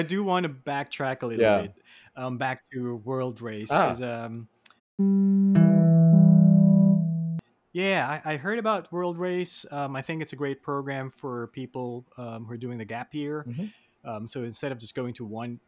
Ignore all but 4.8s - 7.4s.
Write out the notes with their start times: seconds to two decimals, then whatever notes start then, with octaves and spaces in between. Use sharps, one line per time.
4.99 G3
5.55 E3
6.12 G3